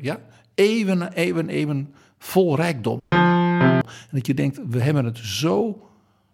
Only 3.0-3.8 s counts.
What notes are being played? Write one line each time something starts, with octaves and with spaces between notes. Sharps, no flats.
F3
C3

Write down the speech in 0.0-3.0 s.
Ja? Eeuwen, eeuwen, eeuwen vol rijkdom.